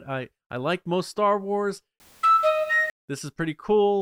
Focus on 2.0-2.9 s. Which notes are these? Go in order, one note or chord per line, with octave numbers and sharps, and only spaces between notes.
E6
D#5
A#6